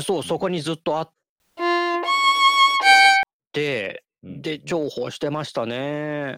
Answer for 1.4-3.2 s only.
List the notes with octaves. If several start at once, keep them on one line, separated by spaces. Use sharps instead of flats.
F4
C#6
G5 C#7